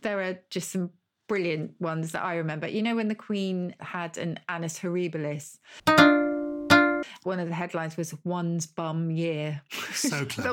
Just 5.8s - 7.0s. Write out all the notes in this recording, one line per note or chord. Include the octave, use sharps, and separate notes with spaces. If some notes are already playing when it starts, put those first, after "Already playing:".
D#4
D4 F4
D4 F4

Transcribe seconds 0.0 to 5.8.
There are just some brilliant ones that I remember. You know, when the Queen had an annus horribilis,